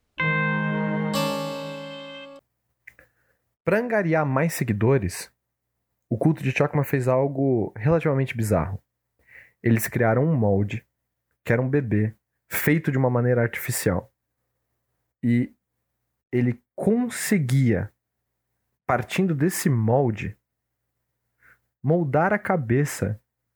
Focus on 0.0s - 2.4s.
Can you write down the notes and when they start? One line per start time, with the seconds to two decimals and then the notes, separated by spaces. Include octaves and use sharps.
0.20 D#3 G#3 C5
1.14 C#4 D5 A5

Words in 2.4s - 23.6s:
Para angariar mais seguidores, o culto de Chocma fez algo relativamente bizarro. Eles criaram um molde, que era um bebê, feito de uma maneira artificial. E ele conseguia, partindo desse molde, moldar a cabeça